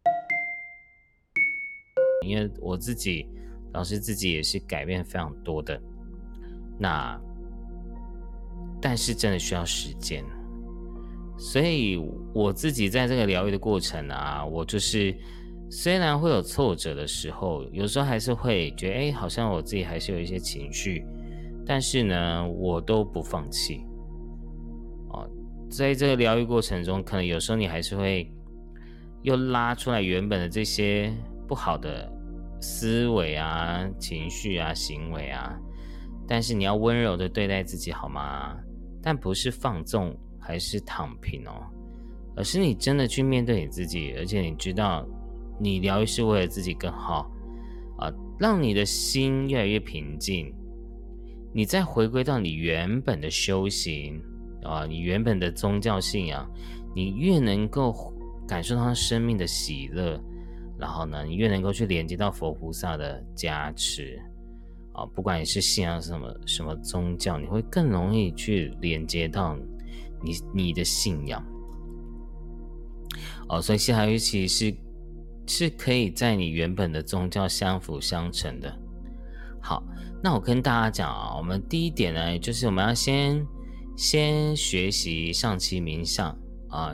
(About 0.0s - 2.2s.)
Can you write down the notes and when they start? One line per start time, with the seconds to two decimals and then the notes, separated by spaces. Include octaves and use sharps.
0.06 F5
0.30 C7
1.36 C#7
1.97 C5